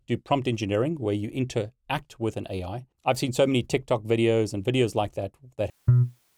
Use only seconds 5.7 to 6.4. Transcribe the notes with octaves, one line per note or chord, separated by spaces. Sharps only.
B2